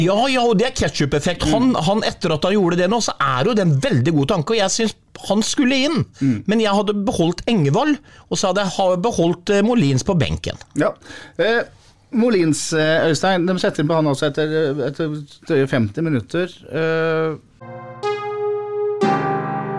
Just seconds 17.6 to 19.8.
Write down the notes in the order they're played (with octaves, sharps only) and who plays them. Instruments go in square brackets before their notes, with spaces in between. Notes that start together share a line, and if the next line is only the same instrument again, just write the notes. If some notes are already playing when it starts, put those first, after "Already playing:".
Already playing: [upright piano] C2 A#2 F3 A#3 [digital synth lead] C5
[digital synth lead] G#4
[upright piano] F1 F2 D#3 G#3 C#4 [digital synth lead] G4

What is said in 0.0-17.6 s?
Ja, ja, og det er ketsjup-effekt. Han, han, etter at han gjorde det nå, så er jo det en veldig god tanke, og jeg syns han skulle inn. Men jeg hadde beholdt Engevald, og så hadde jeg beholdt eh, Molins på benken. Ja. Eh, Molins, eh, Øystein, de setter inn på han også etter, etter drøye 50 minutter. Eh,